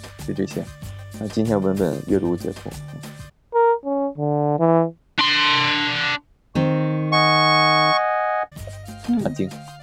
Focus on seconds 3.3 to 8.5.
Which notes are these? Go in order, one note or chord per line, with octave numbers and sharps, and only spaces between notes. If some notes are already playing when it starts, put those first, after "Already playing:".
A#4
C#4
D3
E3
D4 C6
D#3 C4 C#6
D#5 F#5 G#5 C#6